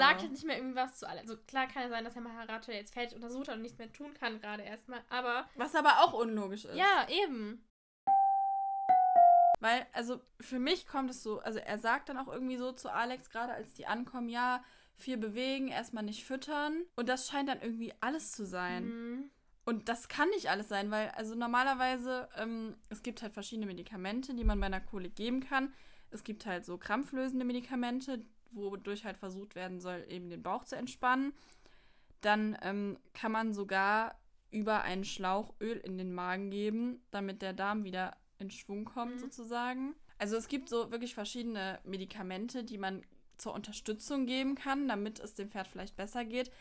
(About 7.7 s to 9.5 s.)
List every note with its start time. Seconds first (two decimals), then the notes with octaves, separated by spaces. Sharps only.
8.07 G5
8.89 F#5
9.16 F5